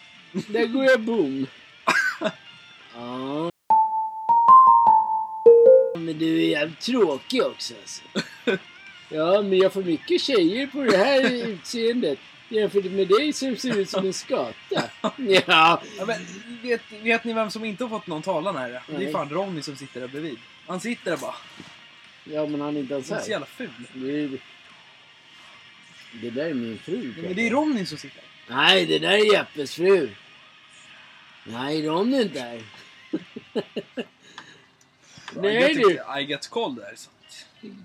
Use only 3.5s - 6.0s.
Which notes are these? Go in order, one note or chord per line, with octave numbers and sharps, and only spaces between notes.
A5
A#5
C6
A#5
A5
A#4
C5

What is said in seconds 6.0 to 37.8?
men du är jävligt tråkig också alltså. Ja, men jag får mycket tjejer på det här utseendet. Jämfört med dig som ser ut som en skata. Ja, Ja, men, vet, vet ni vem som inte har fått någon talan här? Det är fan Ronny som sitter där bredvid. Han sitter där bara. ja men han är inte ens Han är så här. jävla ful. Det, är- det där är min fru. Men det är Ronny som sitter. Nej, det där är Jeppes fru. Nej, Ronny är inte här. Nej, du. I get cold där. Så.